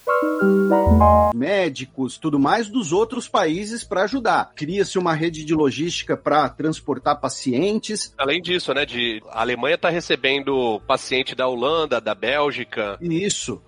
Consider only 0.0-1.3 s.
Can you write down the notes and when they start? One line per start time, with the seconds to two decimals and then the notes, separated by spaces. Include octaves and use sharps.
0.07 B4 D5 C6 C#6 E6 F6
0.22 D#4
0.39 G3 G4 F6
0.69 E4 B4 D5 F#5 A#5 B5
0.86 E2 A3
1.00 D#5 F#5 G#5 C6